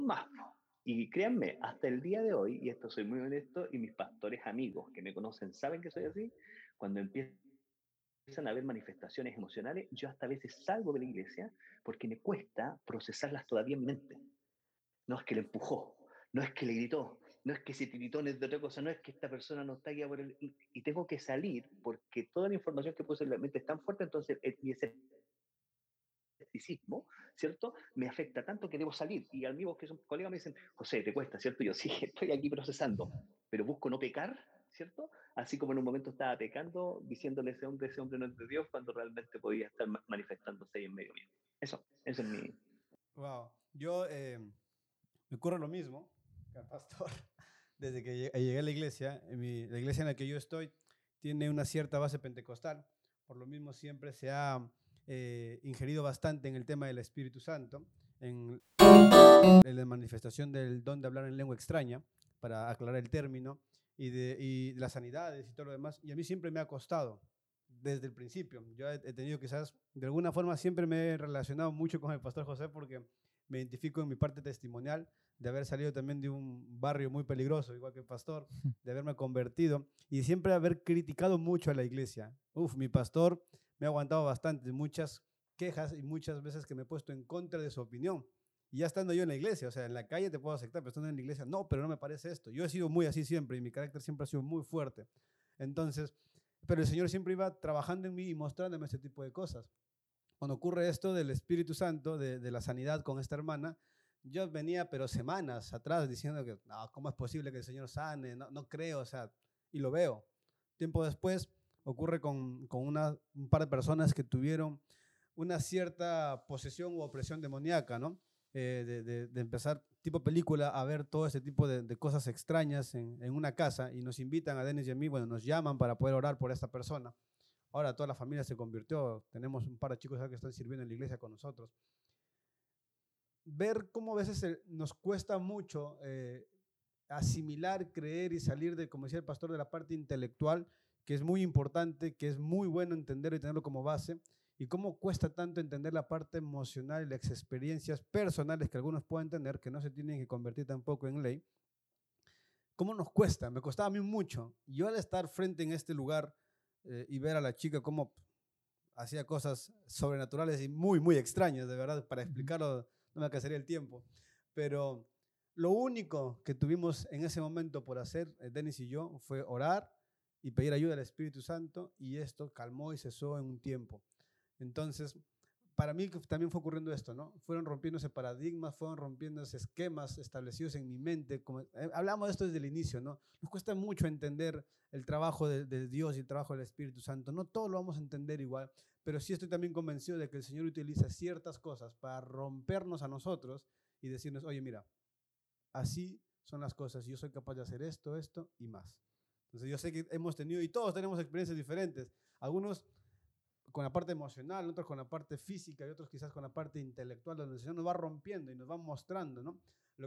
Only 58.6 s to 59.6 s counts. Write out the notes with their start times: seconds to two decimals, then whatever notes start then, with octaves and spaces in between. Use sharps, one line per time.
58.79 G3 G#3 F4 F#4 G5 C#6
58.95 F5
59.11 B3 D4 E4 G4 A4
59.43 F#3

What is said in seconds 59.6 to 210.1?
la manifestación del don de hablar en lengua extraña, para aclarar el término, y de, las sanidades y todo lo demás. Y a mí siempre me ha costado, desde el principio. Yo he, tenido quizás, de alguna forma, siempre me he relacionado mucho con el pastor José porque me identifico en mi parte testimonial de haber salido también de un barrio muy peligroso, igual que el pastor, de haberme convertido y siempre haber criticado mucho a la iglesia. Uf, mi pastor me ha aguantado bastante, muchas quejas y muchas veces que me he puesto en contra de su opinión. Y ya estando yo en la iglesia, o sea, en la calle te puedo aceptar, pero estando en la iglesia, no, pero no me parece esto. Yo he sido muy así siempre y mi carácter siempre ha sido muy fuerte. Entonces, pero el Señor siempre iba trabajando en mí y mostrándome este tipo de cosas. Cuando ocurre esto del Espíritu Santo, de, de la sanidad con esta hermana, yo venía, pero semanas atrás, diciendo que, no, ¿cómo es posible que el Señor sane? No, no creo, o sea, y lo veo. Tiempo después ocurre con, con una, un par de personas que tuvieron una cierta posesión u opresión demoníaca, ¿no? Eh, de, empezar, tipo película, a ver todo ese tipo de, cosas extrañas en, una casa y nos invitan a Denis y a mí, bueno, nos llaman para poder orar por esta persona. Ahora toda la familia se convirtió, tenemos un par de chicos que están sirviendo en la iglesia con nosotros. Ver cómo a veces nos cuesta mucho eh, asimilar, creer y salir de, como decía el pastor, de la parte intelectual, que es muy importante, que es muy bueno entender y tenerlo como base, y cómo cuesta tanto entender la parte emocional y las experiencias personales que algunos pueden tener, que no se tienen que convertir tampoco en ley. ¿Cómo nos cuesta? Me costaba a mí mucho. Yo al estar frente en este lugar eh, y ver a la chica cómo hacía cosas sobrenaturales y muy, muy extrañas, de verdad, para explicarlo no me alcanzaría el tiempo. Pero lo único que tuvimos en ese momento por hacer, eh, Denis y yo, fue orar y pedir ayuda al Espíritu Santo y esto calmó y cesó en un tiempo. Entonces, para mí también fue ocurriendo esto, ¿no? Fueron rompiéndose paradigmas, fueron rompiéndose esquemas establecidos en mi mente. Como, eh, hablamos de esto desde el inicio, ¿no? Nos cuesta mucho entender el trabajo de, de, Dios y el trabajo del Espíritu Santo. No todo lo vamos a entender igual, pero sí estoy también convencido de que el Señor utiliza ciertas cosas para rompernos a nosotros y decirnos, oye, mira, así son las cosas, yo soy capaz de hacer esto, esto y más. Entonces yo sé que hemos tenido, y todos tenemos experiencias diferentes. Algunos con la parte emocional, otros con la parte física y otros quizás con la parte intelectual, donde el Señor nos va rompiendo y nos va mostrando, ¿no? Lo